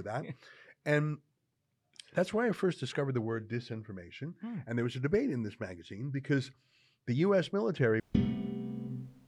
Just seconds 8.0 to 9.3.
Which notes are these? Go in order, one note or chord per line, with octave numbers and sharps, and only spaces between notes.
C3 G3 A3 B3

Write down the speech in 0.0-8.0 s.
that. And that's why I first discovered the word disinformation. Hmm. And there was a debate in this magazine because the US military